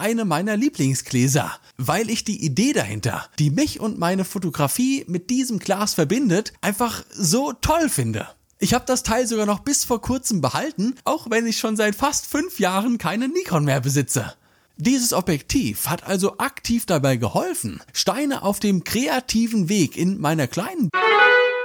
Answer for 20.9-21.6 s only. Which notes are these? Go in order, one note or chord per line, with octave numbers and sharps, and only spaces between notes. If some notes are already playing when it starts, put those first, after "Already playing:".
F#4
A4
G#4
B4